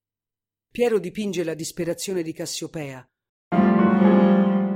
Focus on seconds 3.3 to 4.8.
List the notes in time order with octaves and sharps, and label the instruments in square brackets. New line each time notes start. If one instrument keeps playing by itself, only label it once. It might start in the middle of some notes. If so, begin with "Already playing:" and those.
[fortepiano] F3 F4 [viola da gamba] G3 A3
[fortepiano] F#3 F#4
[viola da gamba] F3 G3
[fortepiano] G#3 G#4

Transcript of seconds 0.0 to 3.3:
Piero dipinge la disperazione di Cassiopea,